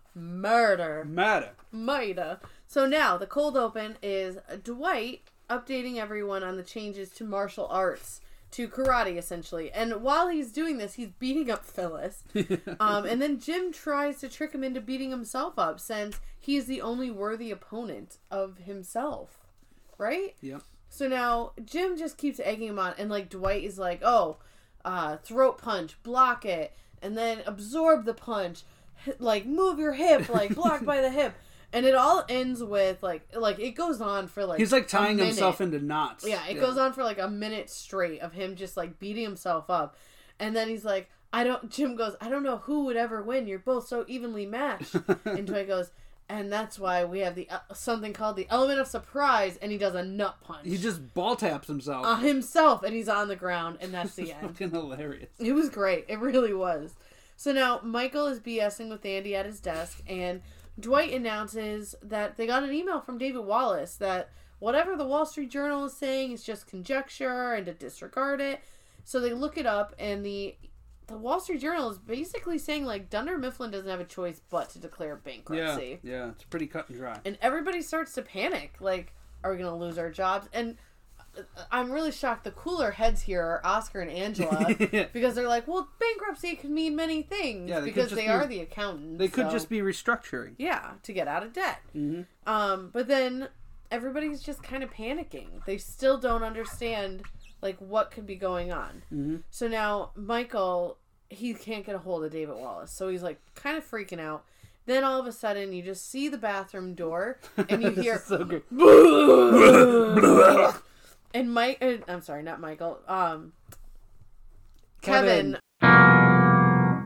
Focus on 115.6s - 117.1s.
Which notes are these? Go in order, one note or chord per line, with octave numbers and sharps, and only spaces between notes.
C2 F2 B2 A#3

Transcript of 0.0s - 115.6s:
murder. matter. Mida. So now the cold open is Dwight updating everyone on the changes to martial arts to karate essentially. And while he's doing this, he's beating up Phyllis. um, and then Jim tries to trick him into beating himself up since he is the only worthy opponent of himself. Right? Yep. So now Jim just keeps egging him on, and like Dwight is like, "Oh, uh, throat punch, block it, and then absorb the punch, H- like move your hip, like block by the hip." And it all ends with like, like it goes on for like He's like tying himself into knots. Yeah, it goes on for like a minute straight of him just like beating himself up, and then he's like, "I don't." Jim goes, "I don't know who would ever win. You're both so evenly matched." and Dwight goes. And that's why we have the uh, something called the element of surprise, and he does a nut punch. He just ball taps himself. uh, himself and he's on the ground and that's the end. Fucking hilarious. it was great. It really was. So now michael is bsing with andy at his desk and dwight announces that they got an email from david wallace that whatever the wall street journal is saying is just conjecture and to disregard it. So they look it up and the the wall street journal is basically saying like dunder mifflin doesn't have a choice but to declare bankruptcy yeah, yeah, it's pretty cut and dry. and everybody starts to panic like are we going to lose our jobs and uh, i'm really shocked the cooler heads here are oscar and angela because they're like well bankruptcy could mean many things Yeah, they because they be- are the accountants They could so- just be restructuring. yeah to get out of debt Mhm. um but then everybody's just kind of panicking they still don't understand like what could be going on Mhm. so now michael he can't get a hold of David Wallace. So he's like kind of freaking out. Then all of a sudden, you just see the bathroom door, and you hear so and Mike. Uh, I'm sorry, not Michael. Um, Kevin, Kevin.